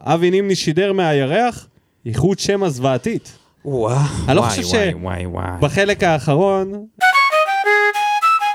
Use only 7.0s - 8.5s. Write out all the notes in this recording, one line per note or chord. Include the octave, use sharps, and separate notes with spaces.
F#5
C#6
D#5
G5
G#4
G#5
E6
G#5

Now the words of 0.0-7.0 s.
אבי נימני שידר מהירח, איכות שמע זוועתית. וואו, אני לא וואי, חושב ש- וואי, וואי, וואי. בחלק האחרון,